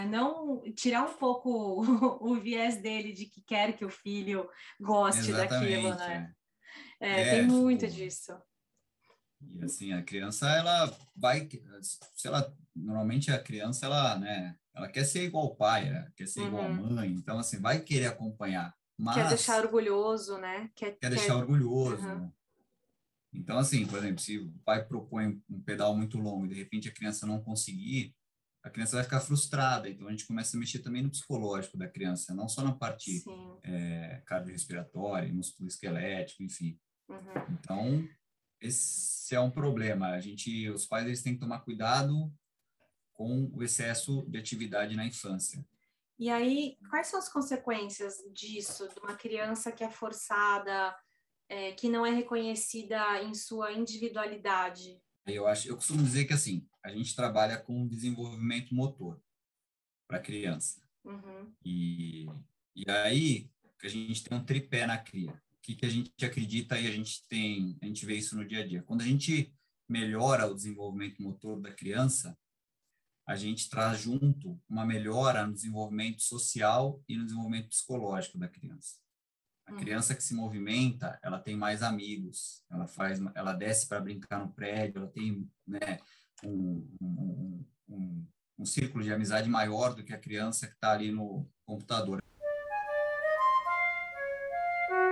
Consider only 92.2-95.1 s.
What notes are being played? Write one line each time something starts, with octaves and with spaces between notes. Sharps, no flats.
D5
G#5
D5
D#5
C6
F5
C#5
F5
F#4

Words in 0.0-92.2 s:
Não tirar um pouco o, o viés dele de que quer que o filho goste Exatamente, daquilo, né? É, é, tem muito tipo, disso. E assim, a criança, ela vai, sei lá, normalmente a criança, ela, né, ela quer ser igual ao pai, ela quer ser uhum. igual à mãe, então assim, vai querer acompanhar. Mas, quer deixar orgulhoso, né? Quer, quer deixar quer... orgulhoso. Uhum. Então, assim, por exemplo, se o pai propõe um pedal muito longo e de repente a criança não conseguir, a criança vai ficar frustrada. Então, a gente começa a mexer também no psicológico da criança, não só na parte é, cardiorrespiratória, músculo esquelético, enfim. Uhum. Então, esse é um problema. A gente, os pais, eles têm que tomar cuidado com o excesso de atividade na infância. E aí, quais são as consequências disso, de uma criança que é forçada, é, que não é reconhecida em sua individualidade? Eu acho, eu costumo dizer que assim, a gente trabalha com desenvolvimento motor para criança. Uhum. E, e aí a gente tem um tripé na cria. O que, que a gente acredita e a gente tem, a gente vê isso no dia a dia. Quando a gente melhora o desenvolvimento motor da criança, a gente traz junto uma melhora no desenvolvimento social e no desenvolvimento psicológico da criança. A uhum. criança que se movimenta, ela tem mais amigos, ela faz, ela desce para brincar no prédio, ela tem né, um, um, um, um, círculo de amizade maior do que a criança que está ali no computador.